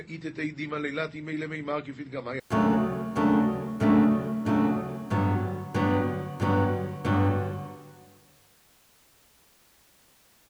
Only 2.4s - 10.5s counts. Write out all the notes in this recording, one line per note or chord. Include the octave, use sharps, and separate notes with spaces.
D#2 C#3 F#3 A3 D4
D#2 C#3 F#3 A3 D4
D#2 C#3 F#3 A3 D4
D#2 C#3 F#3 A3 D4
G2 D3 F#3 B3
G2 D3 F#3 B3
G2 D3 F#3 B3
G2 D3 F#3 B3